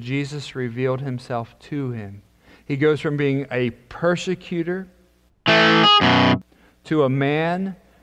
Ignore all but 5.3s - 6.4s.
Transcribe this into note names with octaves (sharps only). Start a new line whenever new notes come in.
E3 A3
G#4
F#2 B2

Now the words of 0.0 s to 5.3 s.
Jesus revealed himself to him. He goes from being a persecutor